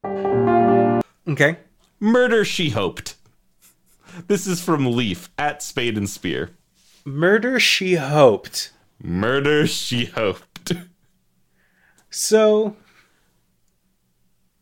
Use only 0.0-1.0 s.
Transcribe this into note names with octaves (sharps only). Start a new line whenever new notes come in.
G3 G4
G4
A#2
F4
G3
D4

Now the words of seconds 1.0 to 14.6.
Okay. Murder she hoped. This is from Leaf at Spade and Spear. Murder she hoped. Murder she hoped. So